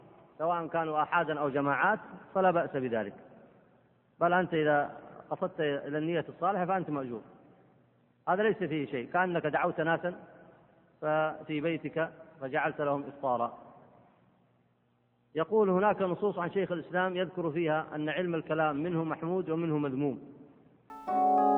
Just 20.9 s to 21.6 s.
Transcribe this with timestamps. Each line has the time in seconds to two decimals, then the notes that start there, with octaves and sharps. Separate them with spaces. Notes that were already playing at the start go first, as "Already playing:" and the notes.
Already playing: A4
21.07 D3 G#3 C#4 F#4
21.38 G#4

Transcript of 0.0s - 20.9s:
سواء كانوا آحادا أو جماعات فلا بأس بذلك. بل أنت إذا قصدت إلى النية الصالحة فأنت مأجور. هذا ليس فيه شيء. كأنك دعوت ناسا ففي بيتك فجعلت لهم إفطارا. يقول هناك نصوص عن شيخ الإسلام يذكر فيها أن علم الكلام منه محمود ومنه مذموم.